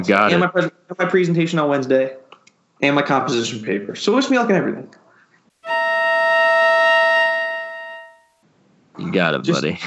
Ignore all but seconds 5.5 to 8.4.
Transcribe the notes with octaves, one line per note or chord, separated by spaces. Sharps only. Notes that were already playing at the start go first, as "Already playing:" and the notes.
E5 A#5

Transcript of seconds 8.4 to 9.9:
You got it, Just, buddy.